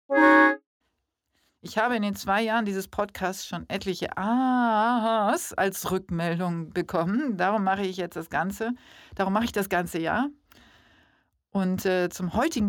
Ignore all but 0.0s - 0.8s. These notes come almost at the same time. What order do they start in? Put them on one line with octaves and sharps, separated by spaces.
C#4 G#4 D#4 C#5 F#4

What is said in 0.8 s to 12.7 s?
Ich habe in den zwei Jahren dieses Podcasts schon etliche Ahas als Rückmeldung bekommen. Darum mache ich jetzt das Ganze. Darum mache ich das ganze Jahr. Und äh, zum heutigen